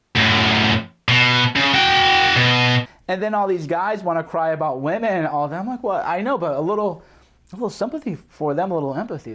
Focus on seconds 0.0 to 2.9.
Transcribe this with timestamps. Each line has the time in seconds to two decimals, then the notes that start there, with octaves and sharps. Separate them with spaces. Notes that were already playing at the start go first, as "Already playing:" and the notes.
0.16 F#2 A2
1.08 B2
1.56 C#3
1.74 F#4 G5
2.36 B2